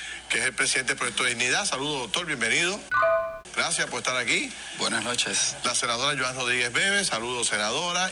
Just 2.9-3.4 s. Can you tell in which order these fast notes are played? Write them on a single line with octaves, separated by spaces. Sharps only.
F#6 D6 C6 D#6 E5